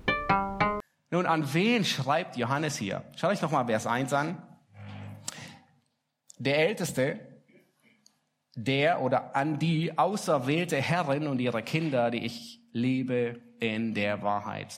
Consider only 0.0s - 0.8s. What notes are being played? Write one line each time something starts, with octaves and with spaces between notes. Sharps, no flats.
D5
G3
G#3